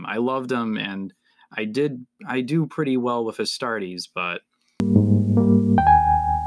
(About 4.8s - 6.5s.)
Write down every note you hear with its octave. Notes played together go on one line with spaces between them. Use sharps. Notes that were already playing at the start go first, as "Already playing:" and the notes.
Already playing: G#2 G3 A#3
G#2
G3 A#3
D#2 G5
G#5